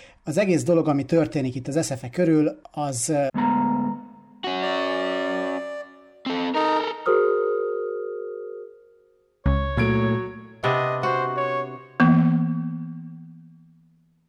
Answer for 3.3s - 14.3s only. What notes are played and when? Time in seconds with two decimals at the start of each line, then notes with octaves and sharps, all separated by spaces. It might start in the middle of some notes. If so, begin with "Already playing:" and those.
3.34 D2 G#3 B3 A#5
4.44 C#4 F#4
4.62 D5
6.26 C4 A4
6.54 D#4 A4 A#4
7.06 F#4 G#4 A#4 C5 D#6 F6
9.46 C#2 C#5
9.77 A#2 F#3 A3 G#6 D7
10.64 C3 B3 D4 D#5
11.03 F#4 C5
11.37 C#5
12.00 E3 A#3 B3